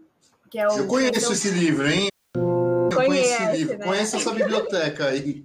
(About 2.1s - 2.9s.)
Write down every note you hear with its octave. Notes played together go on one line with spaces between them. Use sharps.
B2 F3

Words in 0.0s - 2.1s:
que é o, eu conheço esse livro, hein?